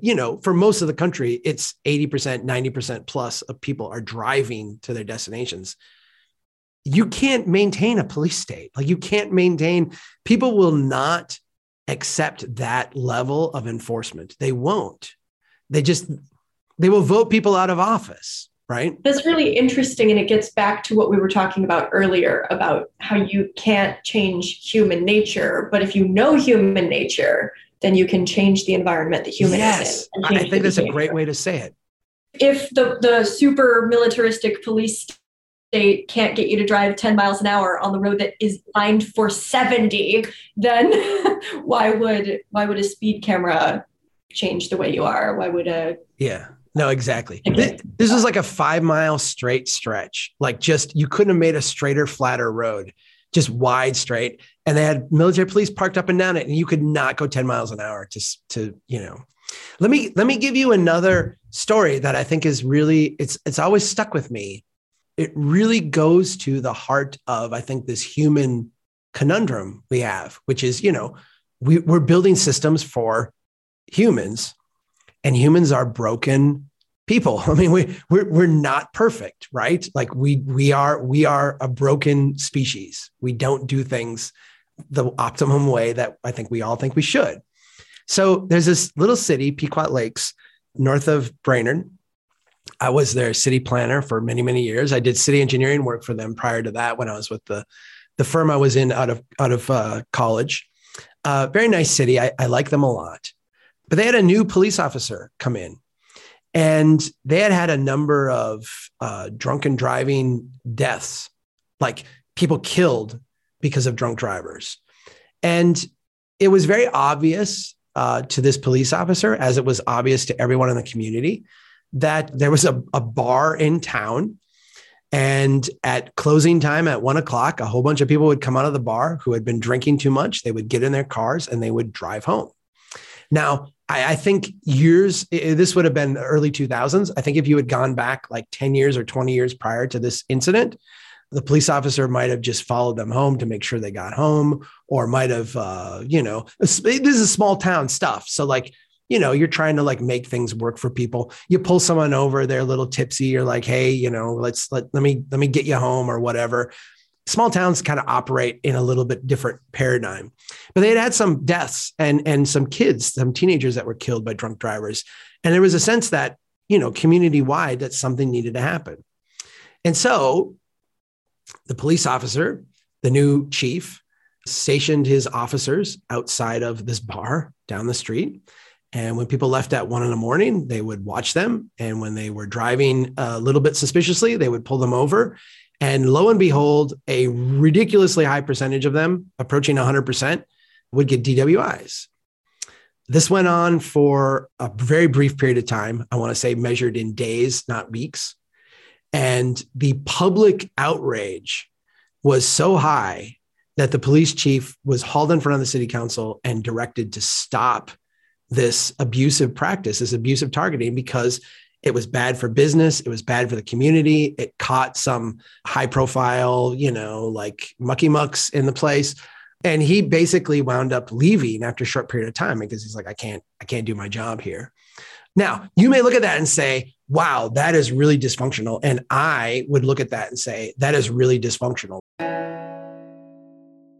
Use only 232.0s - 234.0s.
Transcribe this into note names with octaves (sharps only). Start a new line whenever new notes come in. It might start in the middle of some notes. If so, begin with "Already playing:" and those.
E3 C#4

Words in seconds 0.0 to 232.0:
you know, for most of the country, it's 80%, 90% plus of people are driving to their destinations. You can't maintain a police state. Like you can't maintain, people will not accept that level of enforcement. They won't. They just they will vote people out of office right? That's really interesting. And it gets back to what we were talking about earlier about how you can't change human nature. But if you know human nature, then you can change the environment that human yes, is in. I think that's behavior. a great way to say it. If the, the super militaristic police state can't get you to drive 10 miles an hour on the road that is lined for 70, then why would why would a speed camera change the way you are? Why would a Yeah. No, exactly. This, this is like a five mile straight stretch. Like just you couldn't have made a straighter, flatter road just wide straight. And they had military police parked up and down it, and you could not go 10 miles an hour to, to, you know. Let me let me give you another story that I think is really it's it's always stuck with me. It really goes to the heart of I think this human conundrum we have, which is, you know, we, we're building systems for humans, and humans are broken people. I mean, we we're, we're not perfect, right? Like we we are we are a broken species. We don't do things the optimum way that I think we all think we should. So there's this little city, Pequot Lakes, north of Brainerd. I was their city planner for many, many years. I did city engineering work for them prior to that when I was with the the firm I was in out of out of uh, college. Uh, very nice city. I, I like them a lot. But they had a new police officer come in, and they had had a number of uh, drunken driving deaths, like people killed because of drunk drivers. And it was very obvious uh, to this police officer, as it was obvious to everyone in the community, that there was a, a bar in town. And at closing time at one o'clock, a whole bunch of people would come out of the bar who had been drinking too much. They would get in their cars and they would drive home. Now, I, I think years, this would have been early 2000s. I think if you had gone back like 10 years or 20 years prior to this incident, the police officer might have just followed them home to make sure they got home or might have uh, you know this is small town stuff. So like you know you're trying to like make things work for people. You pull someone over they're a little tipsy. You're like hey you know let's let, let me let me get you home or whatever small towns kind of operate in a little bit different paradigm but they had had some deaths and and some kids some teenagers that were killed by drunk drivers and there was a sense that you know community wide that something needed to happen and so the police officer, the new chief, stationed his officers outside of this bar down the street. And when people left at one in the morning, they would watch them. And when they were driving a little bit suspiciously, they would pull them over. And lo and behold, a ridiculously high percentage of them, approaching 100%, would get DWIs. This went on for a very brief period of time. I want to say measured in days, not weeks. And the public outrage was so high that the police chief was hauled in front of the city council and directed to stop this abusive practice, this abusive targeting, because it was bad for business. It was bad for the community. It caught some high profile, you know, like mucky mucks in the place. And he basically wound up leaving after a short period of time because he's like, I can't, I can't do my job here. Now, you may look at that and say, wow, that is really dysfunctional. And I would look at that and say, that is really dysfunctional.